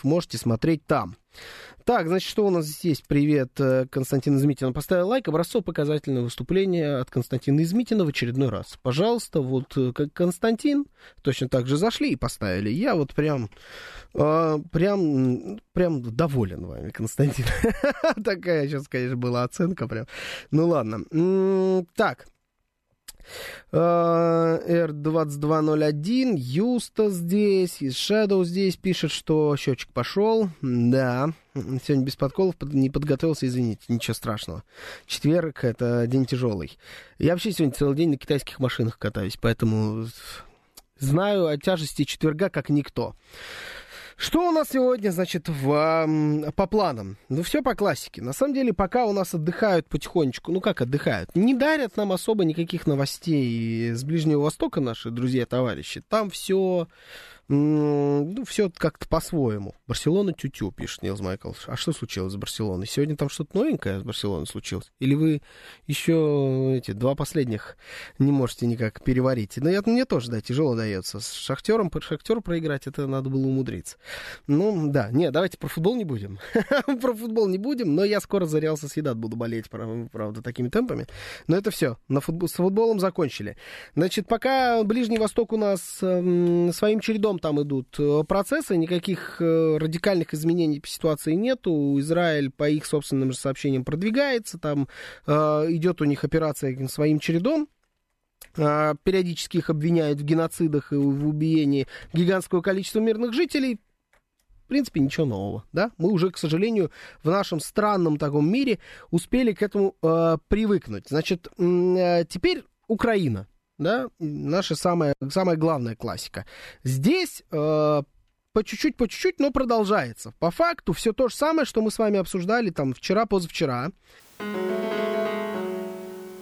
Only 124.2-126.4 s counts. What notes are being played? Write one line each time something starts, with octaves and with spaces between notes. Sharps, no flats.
G#3
F#3
A3
A3
G#3
A3
A3
G#3
F#3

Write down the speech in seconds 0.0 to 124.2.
Можете смотреть там. Так, значит, что у нас здесь? Привет, э, Константин Измитин поставил лайк. Образцов показательное выступление от Константина Измитина в очередной раз. Пожалуйста, вот э, как Константин, точно так же зашли и поставили. Я вот прям, э, прям, прям доволен вами, Константин. Такая сейчас, конечно, была оценка прям. Ну ладно. Так, R2201, Юста здесь, из Shadow здесь пишет, что счетчик пошел. Да, сегодня без подколов не подготовился, извините, ничего страшного. Четверг это день тяжелый. Я вообще сегодня целый день на китайских машинах катаюсь, поэтому знаю о тяжести четверга как никто. Что у нас сегодня, значит, в, по планам? Ну, все по классике. На самом деле, пока у нас отдыхают потихонечку, ну, как отдыхают, не дарят нам особо никаких новостей с Ближнего Востока наши друзья-товарищи. Там все ну, все как-то по-своему. Барселона тю-тю, пишет Нилс Майкл. А что случилось с Барселоной? Сегодня там что-то новенькое с Барселоной случилось? Или вы еще эти два последних не можете никак переварить? Ну, это мне тоже, да, тяжело дается. С Шахтером, Шахтеру проиграть, это надо было умудриться. Ну, да, не, давайте про футбол не будем. про футбол не будем, но я скоро за Реал Соседат буду болеть, правда, такими темпами. Но это все, на футбол, с футболом закончили. Значит, пока Ближний Восток у нас э, своим чередом целом там идут э, процессы, никаких э, радикальных изменений по ситуации нету. Израиль, по их собственным же сообщениям, продвигается, там э, идет у них операция своим чередом периодически их обвиняют в геноцидах и в убиении гигантского количества мирных жителей. В принципе, ничего нового, да? Мы уже, к сожалению, в нашем странном таком мире успели к этому э, привыкнуть. Значит, э, теперь Украина да, наша самая, самая главная классика. Здесь э, по чуть-чуть, по чуть-чуть, но продолжается. По факту все то же самое, что мы с вами обсуждали там вчера, позавчера,